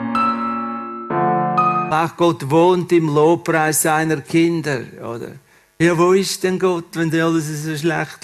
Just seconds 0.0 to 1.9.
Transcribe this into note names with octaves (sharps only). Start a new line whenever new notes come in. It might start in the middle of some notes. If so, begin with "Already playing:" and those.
Already playing: A#2 C#4
E6
D3 F3 A3
D#6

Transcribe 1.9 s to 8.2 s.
auch, Gott wohnt im Lobpreis seiner Kinder, oder? Ja, wo ist denn Gott, wenn alles so schlecht